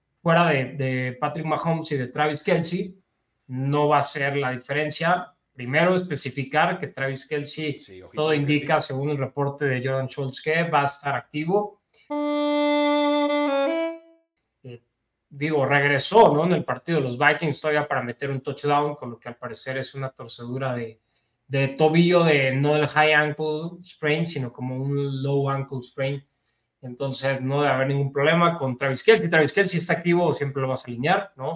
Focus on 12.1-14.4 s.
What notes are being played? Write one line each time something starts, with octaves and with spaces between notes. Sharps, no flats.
D4
D4
C#4
E4